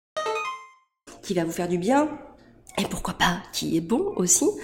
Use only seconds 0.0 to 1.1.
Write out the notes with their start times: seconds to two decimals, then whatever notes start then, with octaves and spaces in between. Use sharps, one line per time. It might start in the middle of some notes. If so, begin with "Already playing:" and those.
0.17 D#5
0.26 A4
0.35 D#6
0.45 C6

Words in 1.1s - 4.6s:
qui va vous faire du bien et pourquoi pas qui est bon aussi.